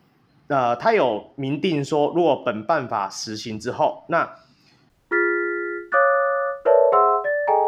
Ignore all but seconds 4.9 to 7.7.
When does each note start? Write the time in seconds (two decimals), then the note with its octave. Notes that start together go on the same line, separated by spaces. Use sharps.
5.11 F4 G#4 F6 A6 B6
5.92 C#5 F5 D6 D#6 F#6 A6
6.65 A#4 B4 C#5 D5 E5 A5
6.92 G#4 C5 E5 F#5 C6 E6
7.24 D5 A6
7.47 G#4 A4 D#5 G5 G#5 A#5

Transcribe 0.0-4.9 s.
呃，他有明定说，如果本办法实行之后，那